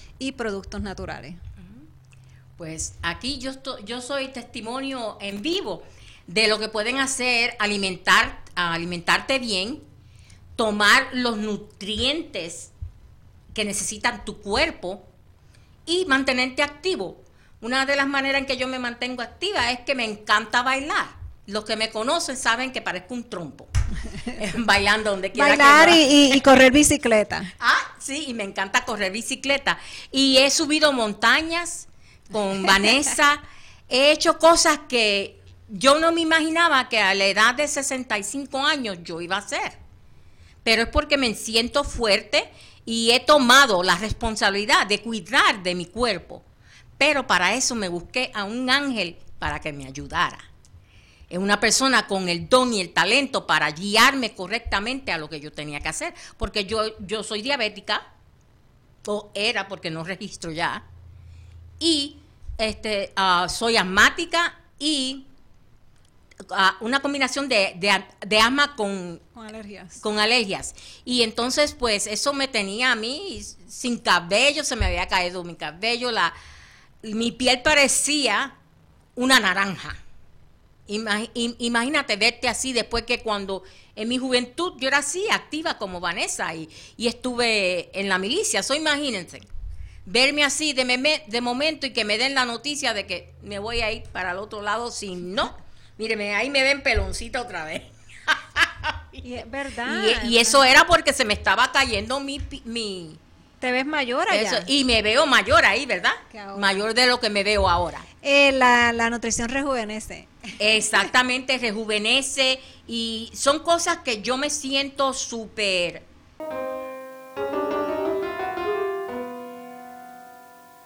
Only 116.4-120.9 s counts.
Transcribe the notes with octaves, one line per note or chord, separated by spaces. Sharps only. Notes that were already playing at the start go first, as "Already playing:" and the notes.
Already playing: D#4
C4
C#4 G#4
D4 G4
G#4
D4 G4
D#4 F#4
G4
E4
F4
F#4
F4
G#4
G4
B3